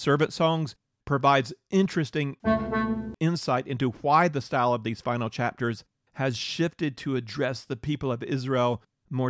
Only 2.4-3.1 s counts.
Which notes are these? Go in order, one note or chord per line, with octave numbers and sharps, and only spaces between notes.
C#2 A3
B2
A3
A3